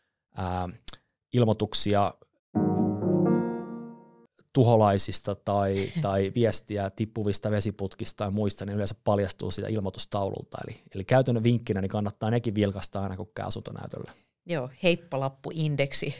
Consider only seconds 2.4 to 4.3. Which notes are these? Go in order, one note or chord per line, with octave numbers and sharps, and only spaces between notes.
G#2 D#3 F#3
G#2
D#3 F3 F#3
A#3